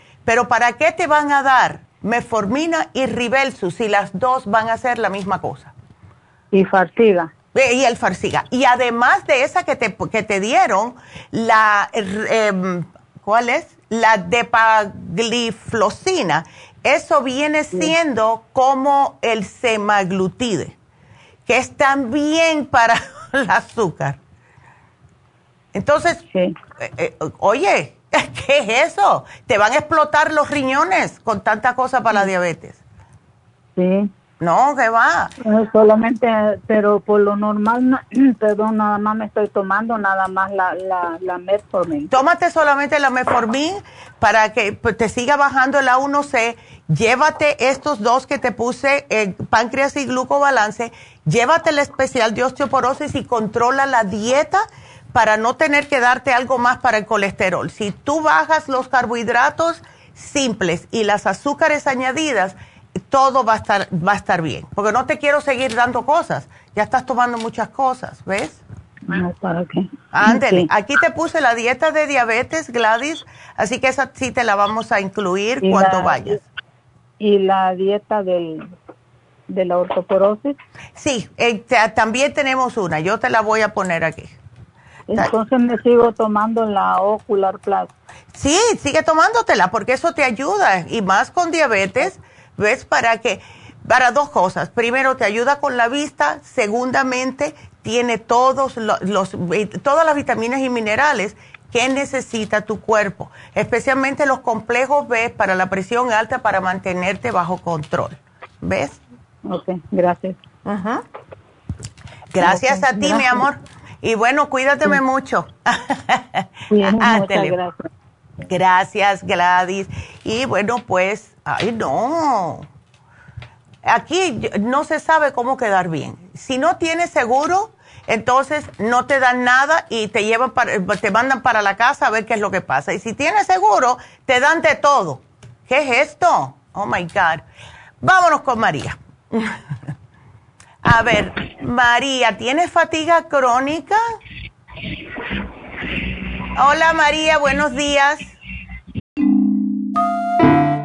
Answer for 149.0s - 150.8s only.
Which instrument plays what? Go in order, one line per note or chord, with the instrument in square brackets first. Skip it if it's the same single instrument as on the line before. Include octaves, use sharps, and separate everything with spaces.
[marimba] G#3 C4 D4
[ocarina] F5 [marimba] D#6
[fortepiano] D3 E4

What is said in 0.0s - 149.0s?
Pero ¿para qué te van a dar meformina y Rivelsus si las dos van a hacer la misma cosa? Y Farsiga. Eh, y el Farsiga. Y además de esa que te, que te dieron, la, em, ¿cuál es? La depagliflosina. Eso viene siendo como el semaglutide que es también para el azúcar. Entonces, eh, eh, oye, ¿qué es eso? Te van a explotar los riñones con tanta cosa para la diabetes. Sí. No, que va. solamente, pero por lo normal, perdón, nada más me estoy tomando nada más la, la, la metformin. Tómate solamente la metformin para que te siga bajando el A1C. Llévate estos dos que te puse, el páncreas y glucobalance. Llévate el especial de osteoporosis y controla la dieta para no tener que darte algo más para el colesterol. Si tú bajas los carbohidratos simples y las azúcares añadidas, todo va a estar, va a estar bien. Porque no te quiero seguir dando cosas. Ya estás tomando muchas cosas, ¿ves? No, ¿para qué? Aquí te puse la dieta de diabetes, Gladys, así que esa sí te la vamos a incluir cuando vayas. ¿Y la dieta del, de la ortoporosis? Sí, eh, también tenemos una, yo te la voy a poner aquí. Entonces me sigo tomando la Ocular Plus. Sí, sigue tomándotela porque eso te ayuda y más con diabetes ¿Ves? Para que, para dos cosas. Primero, te ayuda con la vista. Segundamente, tiene todos los, todas las vitaminas y minerales qué necesita tu cuerpo, especialmente los complejos B para la presión alta para mantenerte bajo control. ¿Ves? Ok, gracias. Gracias a ti, mi amor. Y bueno, cuídateme mucho. muchas gracias. Gracias, Gladys. Y bueno, pues, ay, no. Aquí no se sabe cómo quedar bien. Si no tienes seguro, entonces no te dan nada y te llevan te mandan para la casa a ver qué es lo que pasa. Y si tienes seguro, te dan de todo. ¿Qué es esto? Oh my God. Vámonos con María. a ver, María, ¿tienes fatiga crónica? Hola María, buenos días.